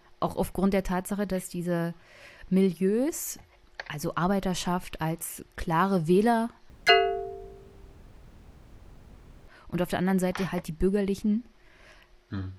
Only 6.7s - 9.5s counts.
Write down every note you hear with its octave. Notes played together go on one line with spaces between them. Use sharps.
G4 A4 F5 F#6 G#6 C7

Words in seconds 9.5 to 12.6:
und auf der anderen Seite halt die Bürgerlichen, hm.